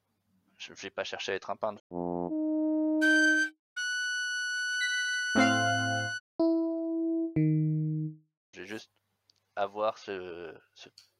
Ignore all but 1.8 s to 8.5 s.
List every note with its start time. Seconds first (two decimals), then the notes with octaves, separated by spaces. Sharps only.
1.92 F2
2.30 D#4
3.02 G6
3.76 F#6
4.81 B6
5.35 A2 C4 F5
6.40 E4
7.36 D#3